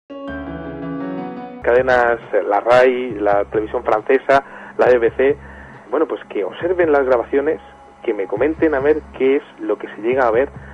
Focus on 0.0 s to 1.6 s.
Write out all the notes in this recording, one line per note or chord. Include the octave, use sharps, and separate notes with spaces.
C#4
D2 G6
E3
C#3
E3
F#3
B3
B3